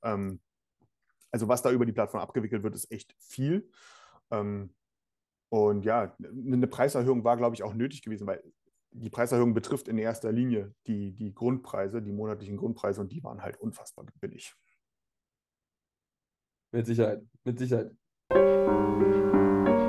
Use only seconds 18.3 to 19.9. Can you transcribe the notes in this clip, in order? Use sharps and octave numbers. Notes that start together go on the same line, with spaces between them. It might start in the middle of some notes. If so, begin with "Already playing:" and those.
C5
G3 C#5
G#2
G3
G2
A#3 C#5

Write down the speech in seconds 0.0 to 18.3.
Ähm, also was da über die Plattform abgewickelt wird, ist echt viel. Ähm, und ja, eine Preiserhöhung war, glaube ich, auch nötig gewesen, weil die Preiserhöhung betrifft in erster Linie die, die Grundpreise, die monatlichen Grundpreise und die waren halt unfassbar billig. Mit Sicherheit, mit Sicherheit.